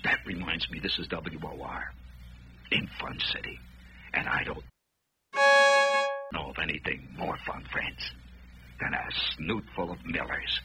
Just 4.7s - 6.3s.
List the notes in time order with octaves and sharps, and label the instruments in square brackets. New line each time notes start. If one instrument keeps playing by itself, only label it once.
[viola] C#5 G#5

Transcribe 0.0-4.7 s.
that reminds me, this is WOR in Fun City. And I don't